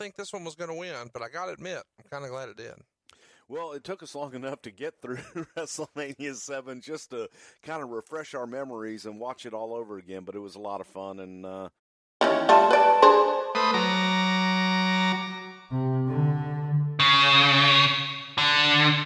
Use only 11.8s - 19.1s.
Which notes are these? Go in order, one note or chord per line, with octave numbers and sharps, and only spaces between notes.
D#3 E3 C#4
G3 A3 F4 A5
B4 D5 A5
D4 G#4 C5
A3 B4 C5 D#6
F#3 A#5 D6
C3
D3
C#3
D3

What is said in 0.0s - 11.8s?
think this one was going to win, but I got to admit, I'm kind of glad it did. Well, it took us long enough to get through WrestleMania 7 just to kind of refresh our memories and watch it all over again, but it was a lot of fun, and uh,